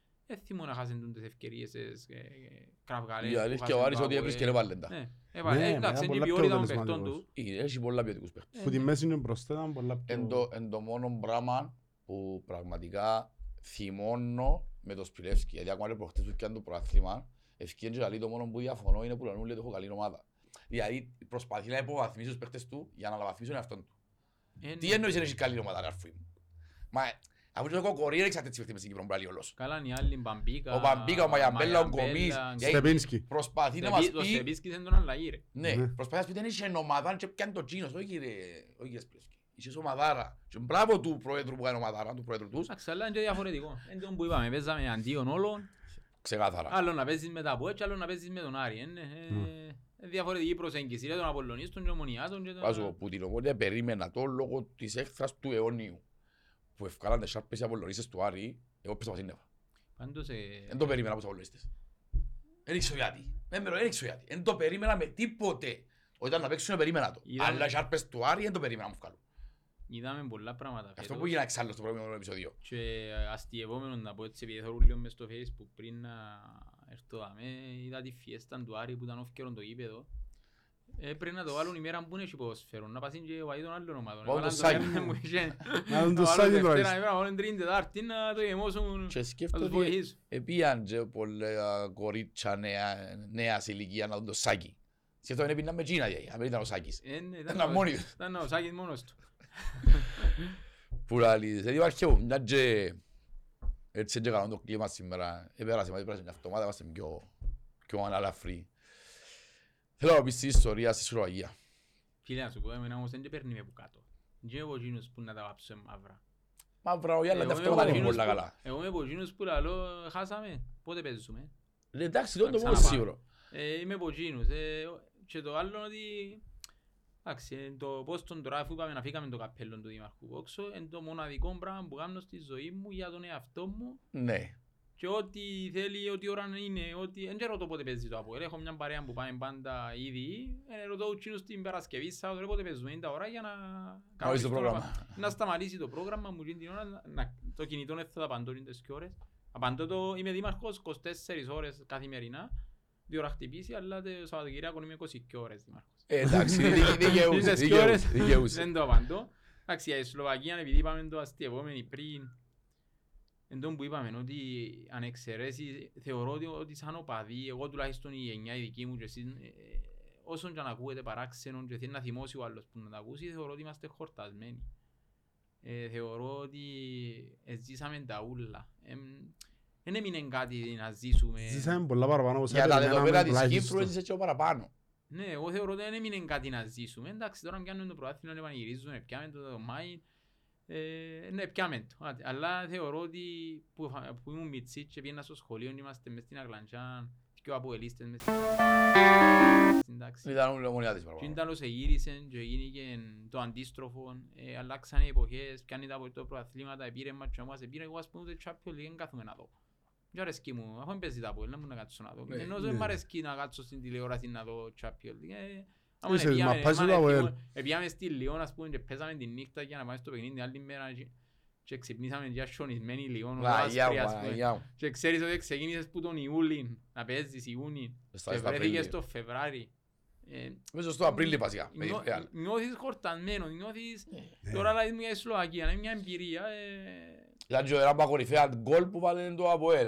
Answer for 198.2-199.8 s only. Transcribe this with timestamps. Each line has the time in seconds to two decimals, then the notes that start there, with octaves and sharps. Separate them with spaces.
198.28 A3
198.59 A3 D5 F5
198.95 G3 F#4
199.21 D#4 C#5
199.39 C#4 D#4 E4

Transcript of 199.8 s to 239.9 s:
στην τάξη. Ήταν όλοι ομονιά της Και παραπάνω. ήταν όσο γύρισαν και γίνηκε το αντίστροφο, ε, αλλάξαν οι εποχές, πιάνει τα από το πρωταθλήματα, επήρε μάτσο μας, επήρε εγώ ας πούμε το Champions League, δεν κάθομαι να δω. Δεν αρέσκει μου, αφού παίζεις τα από, να μου να κάτσω να δω. Ναι, Ενώ ναι. δεν μ' αρέσκει να κάτσω στην τηλεόραση να δω Champions League. Ε, άμα Είσαι, επήγαμε- μα πας άμα στο Αποέλ. επήγαμε- Επήγαμε στη Λιόν ας πούμε και παίζαμε τη νύχτα για να πάμε στο παιχνίδι την άλλη μέρα και- και ξυπνήσαμε για σιωνισμένοι Λιόν. ο Παναγιά μου, Άσπρη, ας πούμε. Παναγιά μου. Και ξέρεις ότι ξεκίνησες που τον Ιούλη να παίζεις Ιούνι Στα- και στα βρέθηκες Απρίλιο. στο Φεβράρι. Ε, Μέσα στο Απρίλιο βασικά. με τη νιώ- Real. Νιώθεις χορτασμένος, νιώθεις... Ναι. Τώρα λέει μου για η Σλοβακία, είναι μια εμπειρία. Ε, Ήταν και ένα παγορυφαία γκολ που βάλε το Αποέλ.